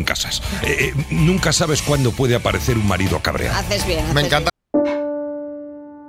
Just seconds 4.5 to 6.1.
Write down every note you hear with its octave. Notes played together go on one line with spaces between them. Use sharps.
D4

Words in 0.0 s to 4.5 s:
casas. Eh, eh, nunca sabes cuándo puede aparecer un marido cabreado. Haces bien. Me encanta